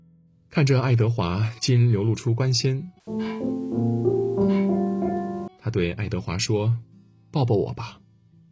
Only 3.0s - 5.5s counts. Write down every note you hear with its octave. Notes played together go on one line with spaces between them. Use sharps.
A3
C4
A#2
G4
G3
F4
F4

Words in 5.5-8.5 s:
他对爱德华说：“抱抱我吧。”